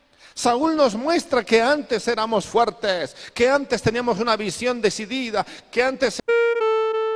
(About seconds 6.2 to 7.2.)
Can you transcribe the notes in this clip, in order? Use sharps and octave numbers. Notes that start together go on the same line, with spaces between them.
A#4
A#4
A4
A4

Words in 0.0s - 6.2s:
Saúl nos muestra que antes éramos fuertes, que antes teníamos una visión decidida, que antes